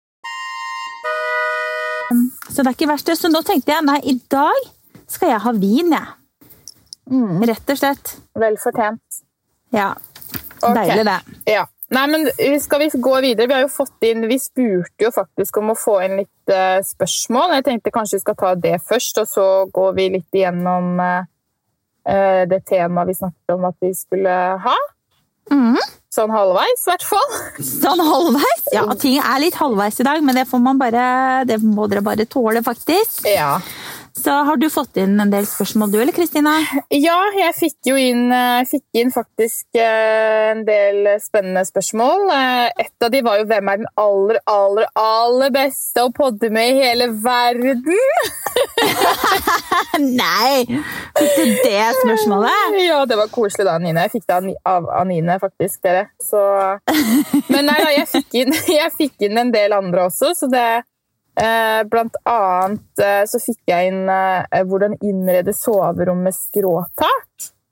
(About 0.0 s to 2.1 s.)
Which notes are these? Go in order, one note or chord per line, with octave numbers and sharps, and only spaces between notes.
A#5 C6
B4 D#5